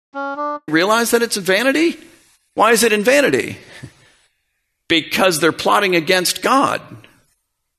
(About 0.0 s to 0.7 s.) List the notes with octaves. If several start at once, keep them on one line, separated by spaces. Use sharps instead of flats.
C#4
D4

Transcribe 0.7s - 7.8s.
realize that it's vanity? Why is it in vanity? Because they're plotting against God.